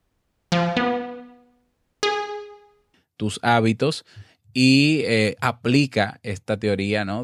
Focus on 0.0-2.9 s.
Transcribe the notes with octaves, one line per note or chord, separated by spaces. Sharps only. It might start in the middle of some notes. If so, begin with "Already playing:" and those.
F3
B3
G#4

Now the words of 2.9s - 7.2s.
tus hábitos y eh, aplica esta teoría ¿no?